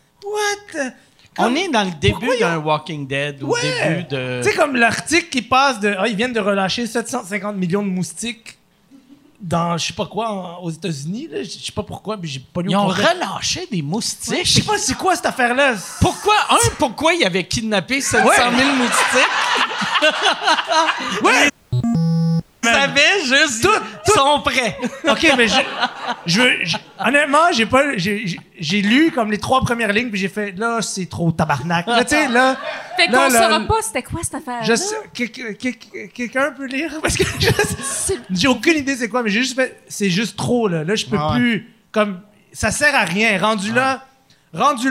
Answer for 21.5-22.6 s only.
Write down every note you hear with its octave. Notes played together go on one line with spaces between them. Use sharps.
B2
A#3
E3